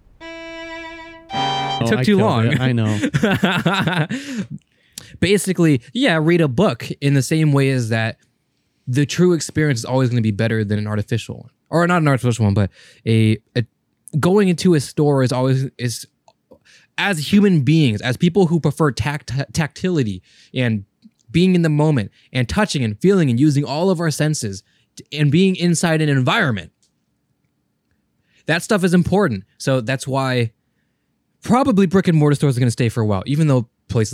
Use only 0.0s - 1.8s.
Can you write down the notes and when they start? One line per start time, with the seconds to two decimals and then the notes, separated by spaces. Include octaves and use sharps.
0.20 E4
1.32 C#3 G3 A#3 G5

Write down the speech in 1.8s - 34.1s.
it took I too long. it, I know. Basically, yeah, read a book in the same way as that the true experience is always going to be better than an artificial one. Or not an artificial one, but a, a going into a store is always is as human beings, as people who prefer tact tactility and being in the moment and touching and feeling and using all of our senses and being inside an environment. That stuff is important. So that's why probably brick and mortar stores are going to stay for a while, even though places